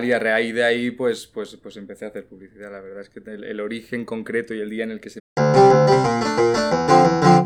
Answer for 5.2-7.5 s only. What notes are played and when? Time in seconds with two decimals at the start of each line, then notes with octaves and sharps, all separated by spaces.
5.37 D2
5.54 C3 G3
5.70 D2
5.87 C3 G3
6.04 A#2
6.21 A3 D4
6.38 A#2
6.54 A3 D4
6.72 E2
6.88 D3 F3 C4
7.05 E2
7.22 D3 F3 C4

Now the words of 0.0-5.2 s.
Y a raíz de ahí, pues, pues, pues empecé a hacer publicidad. La verdad es que el, el origen concreto y el día en el que se